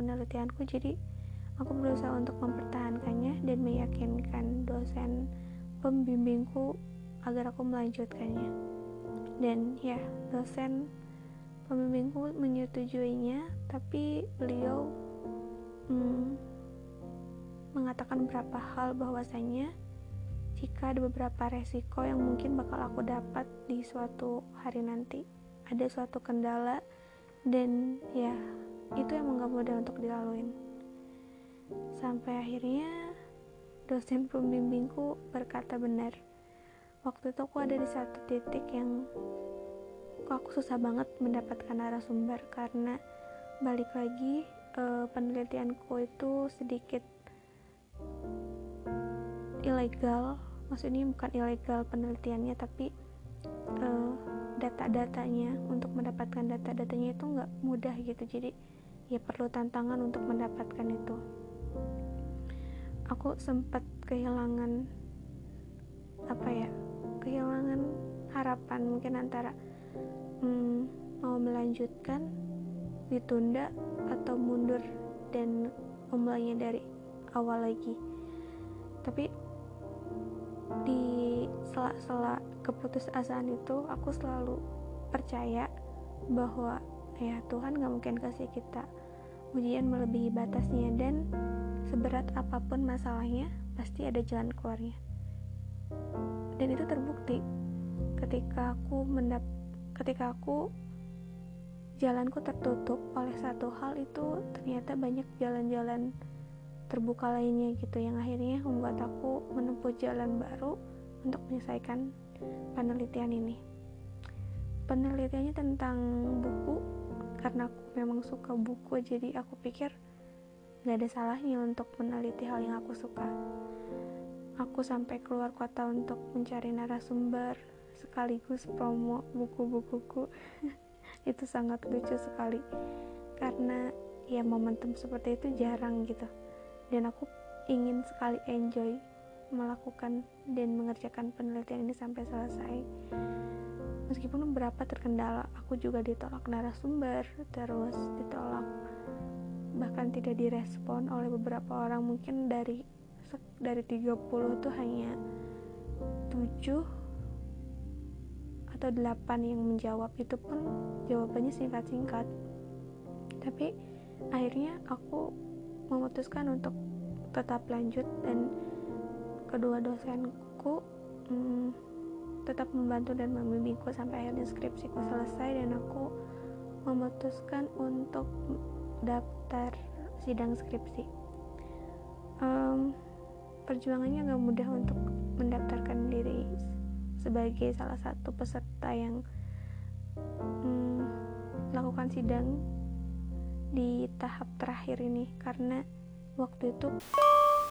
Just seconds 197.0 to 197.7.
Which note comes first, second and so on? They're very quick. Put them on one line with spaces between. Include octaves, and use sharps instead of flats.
C#6 D5 D6